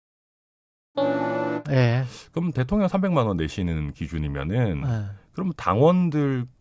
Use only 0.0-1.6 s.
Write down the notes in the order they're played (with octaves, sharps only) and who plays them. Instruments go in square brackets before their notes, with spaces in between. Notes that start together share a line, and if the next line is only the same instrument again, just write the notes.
[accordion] A#2 E3 D4 [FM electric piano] C#4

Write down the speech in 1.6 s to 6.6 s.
예. 그럼 대통령 300만 원 내시는 기준이면은 예. 그럼 당원들